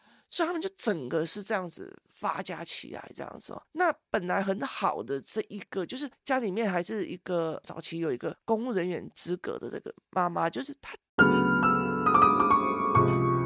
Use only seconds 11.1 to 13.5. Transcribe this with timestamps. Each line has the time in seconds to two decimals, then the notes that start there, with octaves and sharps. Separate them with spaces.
11.18 D2 C#3 F#3 B3 F6
11.63 E6
12.06 D#6
12.14 D6
12.22 D#6
12.40 D6
12.50 C#6
12.95 C#2 C3 F3 C#6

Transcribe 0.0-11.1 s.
所以他们就整个是这样子发家起来，这样子哦。那本来很好的这一个，就是家里面还是一个早期有一个公务人员资格的这个妈妈，就是她。